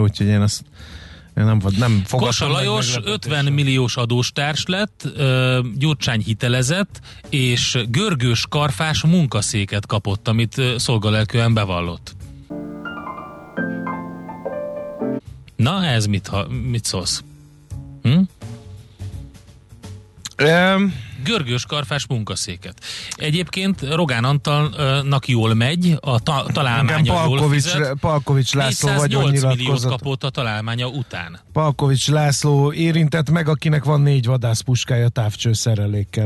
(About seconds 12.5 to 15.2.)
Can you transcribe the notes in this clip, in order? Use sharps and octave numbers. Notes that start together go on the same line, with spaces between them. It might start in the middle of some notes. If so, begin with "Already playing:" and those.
Already playing: D2 D3 F3 D4
F6
D6
C6
D6
A2 F3 C4 G6
C6
A5
A5
C5
D5
D5
C3 A3 D4 D5